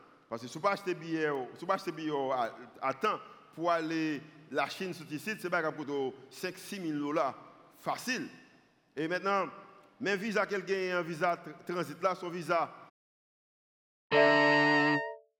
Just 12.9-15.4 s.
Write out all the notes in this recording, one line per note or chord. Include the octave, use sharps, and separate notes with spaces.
D3 A4 D5 E5 A#5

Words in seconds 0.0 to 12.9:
parce que si vous pas acheter billet, si pas acheter billet à, temps pour aller la Chine sur ici, c'est pas pour 5 6 000 dollars facile. Et maintenant, même visa quelqu'un un visa transit là, son visa